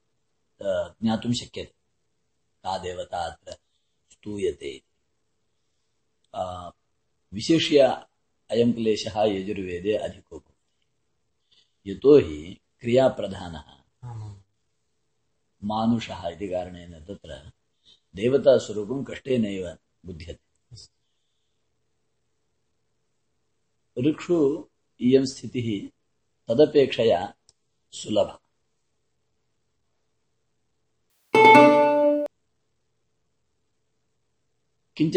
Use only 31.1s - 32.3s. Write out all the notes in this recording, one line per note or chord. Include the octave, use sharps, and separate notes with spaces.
A4
A4
D4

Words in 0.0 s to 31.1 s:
ज्ञातुं शक्यते। का देवता अत्र स्तूयते विशिष्य अयं क्लेशः यजुर्वेदे अधिको भवति। यतोहि क्रियाप्रधानः। मानुषः इति कारणेन तत्र देवतास्वरूपं कष्टेनैव बुध्यते। ऋक्षु इयं स्थितिः तदपेक्षया सुलभा।